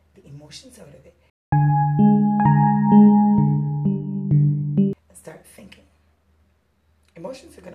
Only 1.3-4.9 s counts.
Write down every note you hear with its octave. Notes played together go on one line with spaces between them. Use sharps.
D3 G#5
G#3
G#5
D3 A#5
G#3
D3
G3
D3
G3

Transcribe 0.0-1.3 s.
the emotions out of it